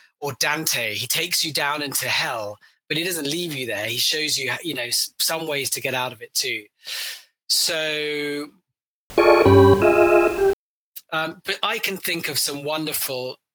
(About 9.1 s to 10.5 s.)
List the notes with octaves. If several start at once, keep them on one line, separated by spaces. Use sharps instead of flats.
F4 G#4 A4 D5 D#5 C#6
G2 C#4 G4 B5
F4 G#4 D#5 E5
G4